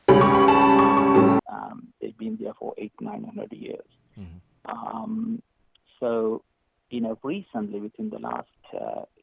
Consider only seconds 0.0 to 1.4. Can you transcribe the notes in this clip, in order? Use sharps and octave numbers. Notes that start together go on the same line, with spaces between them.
C#2 C#3 G3 C#4 B5
C#6
B5
A5
C#6
C#6
A2 G3 C#4 A5